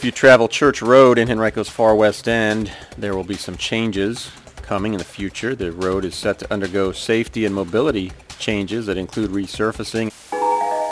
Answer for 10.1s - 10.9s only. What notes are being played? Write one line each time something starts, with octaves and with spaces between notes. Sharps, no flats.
D#4 G#4 B4 G#5
A#5
G#5
F5
D#5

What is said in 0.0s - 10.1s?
you travel Church Road in Henrico's far west end, there will be some changes coming in the future. The road is set to undergo safety and mobility changes that include resurfacing